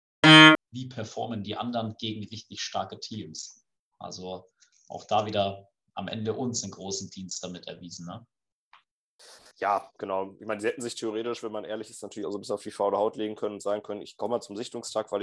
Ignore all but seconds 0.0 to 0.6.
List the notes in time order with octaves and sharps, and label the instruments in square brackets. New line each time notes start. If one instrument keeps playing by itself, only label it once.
[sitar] D#3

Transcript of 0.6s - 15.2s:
wie performen die anderen gegen richtig starke Teams. Also auch da wieder am Ende uns einen großen Dienst damit erwiesen. Ne? Ja, genau. Ich meine, sie hätten sich theoretisch, wenn man ehrlich ist, natürlich auch so ein bisschen auf die faule Haut legen können und sagen können, ich komme mal zum Sichtungstag, weil